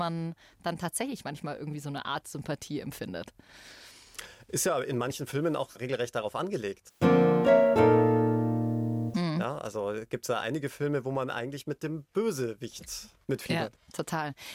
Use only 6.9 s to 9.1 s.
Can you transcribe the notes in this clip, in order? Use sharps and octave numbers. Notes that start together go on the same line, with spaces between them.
D3 F3 A#3 C4
A#3 C#5 E5
A#2 D#4 F4 A4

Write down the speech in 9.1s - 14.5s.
Mhm. Ja, also gibt es ja einige Filme, wo man eigentlich mit dem Bösewicht mitfiebert. Ja, total.